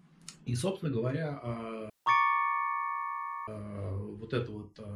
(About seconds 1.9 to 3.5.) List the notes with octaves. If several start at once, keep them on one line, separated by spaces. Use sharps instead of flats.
A#5 C#6 D6 A6 C#7 D7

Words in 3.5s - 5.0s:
вот этот вот